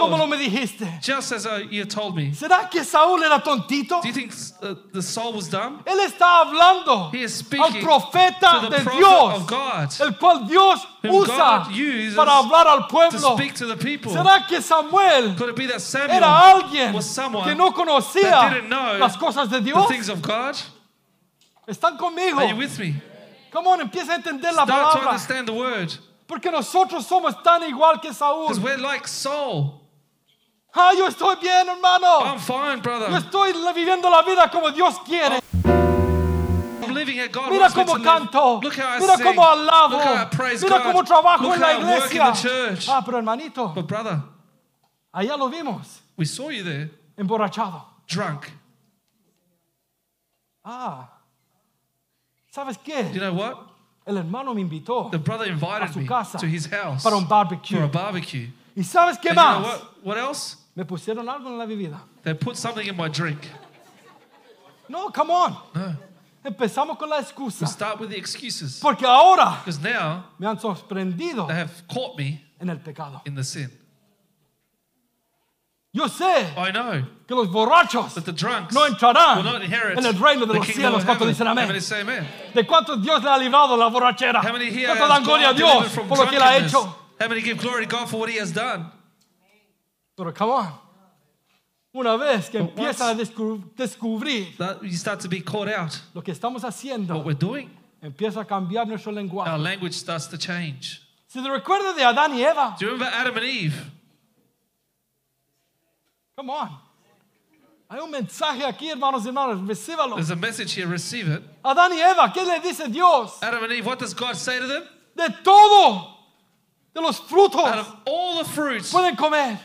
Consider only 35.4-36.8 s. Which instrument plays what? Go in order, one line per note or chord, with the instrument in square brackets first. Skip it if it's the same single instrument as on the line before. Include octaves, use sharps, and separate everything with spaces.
[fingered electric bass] F2
[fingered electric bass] E2 [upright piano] A#2 F#3 B3 D4 F4
[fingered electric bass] F2
E2
F2